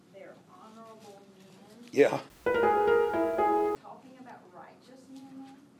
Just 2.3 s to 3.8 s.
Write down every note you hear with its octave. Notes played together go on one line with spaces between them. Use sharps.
B4
A#4
G#4
A#4
E4
G#4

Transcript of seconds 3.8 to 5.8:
talking about righteous men?